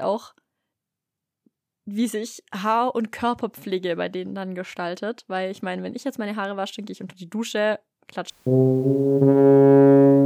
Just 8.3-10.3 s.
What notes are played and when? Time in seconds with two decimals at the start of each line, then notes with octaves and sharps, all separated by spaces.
8.47 C3
8.84 C#3
9.22 C#3